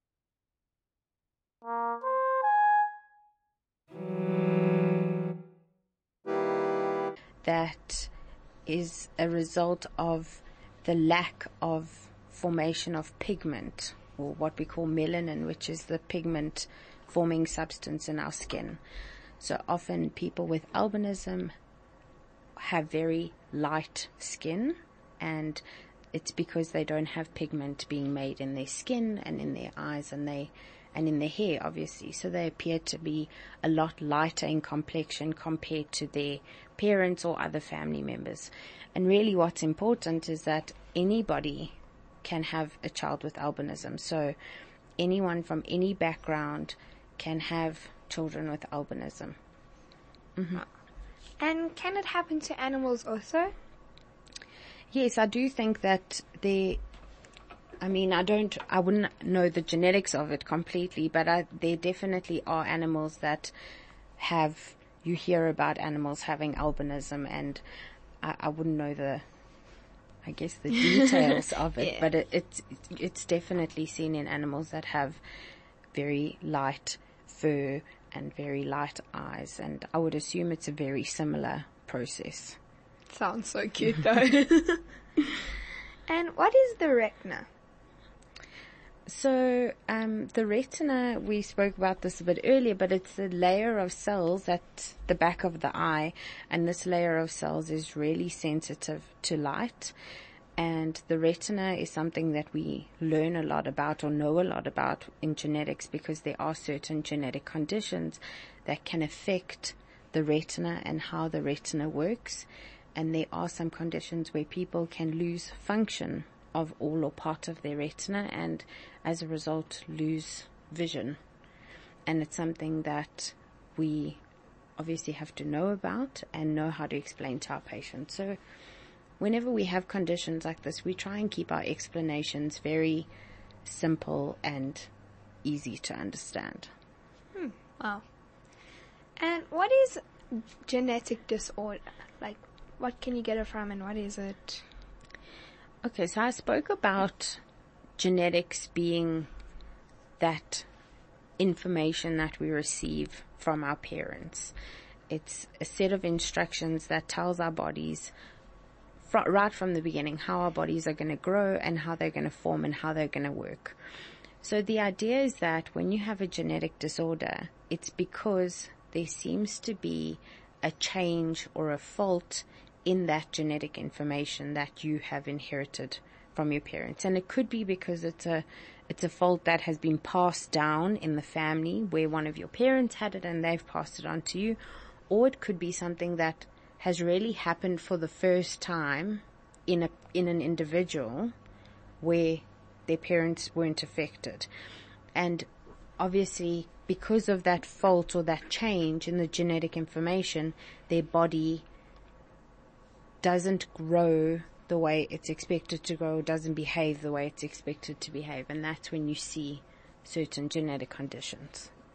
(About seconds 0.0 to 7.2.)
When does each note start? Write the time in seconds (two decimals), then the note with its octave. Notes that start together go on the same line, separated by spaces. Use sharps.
1.65 A#3
2.04 C5
2.43 G#5
3.93 E3 F#3 G3
6.27 D#3 G3 A#3 E4 G4 B4